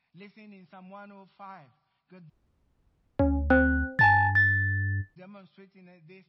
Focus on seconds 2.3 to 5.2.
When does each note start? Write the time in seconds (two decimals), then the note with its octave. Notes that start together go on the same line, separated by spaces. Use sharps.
3.19 D2 C#4
3.50 C4 F#6
3.99 G2 G#5 A5 A6
4.35 A6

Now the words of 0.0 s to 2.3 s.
Listen in Psalm 105, God